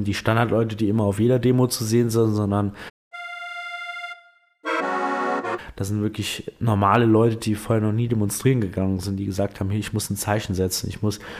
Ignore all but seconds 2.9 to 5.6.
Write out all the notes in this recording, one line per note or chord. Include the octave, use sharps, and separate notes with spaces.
F5
D#4 E4 A#4 C5 E5 C#6
F#3 G#3 B3 C#4 F#4
A2 F#3 A#3 F4 F#4